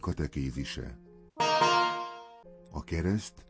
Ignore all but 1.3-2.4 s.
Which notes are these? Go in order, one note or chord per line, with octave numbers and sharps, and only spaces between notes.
A#3 D#4
A#3 F4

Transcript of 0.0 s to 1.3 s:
katekézise